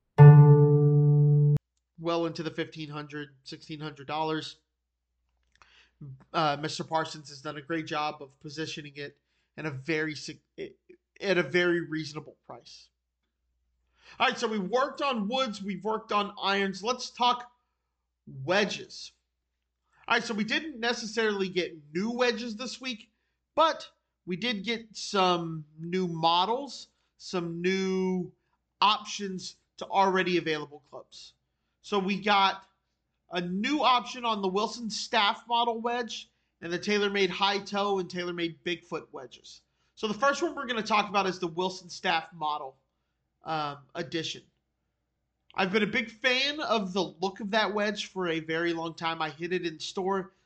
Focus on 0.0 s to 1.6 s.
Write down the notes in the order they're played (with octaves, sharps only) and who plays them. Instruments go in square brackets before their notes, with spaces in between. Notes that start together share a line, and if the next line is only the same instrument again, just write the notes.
[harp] D3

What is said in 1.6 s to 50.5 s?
well into the 1500 $1,600. Uh, Mr. Parsons has done a great job of positioning it in a very at a very reasonable price. All right, so we worked on woods, we've worked on irons. Let's talk wedges. All right, so we didn't necessarily get new wedges this week, but we did get some new models, some new options to already available clubs. So we got a new option on the Wilson Staff model wedge and the TaylorMade high toe and TaylorMade Bigfoot wedges. So the first one we're going to talk about is the Wilson Staff model um, edition. I've been a big fan of the look of that wedge for a very long time. I hit it in store.